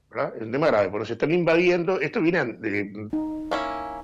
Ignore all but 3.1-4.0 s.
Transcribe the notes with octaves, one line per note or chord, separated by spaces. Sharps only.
D#4
A#3 C#4 E4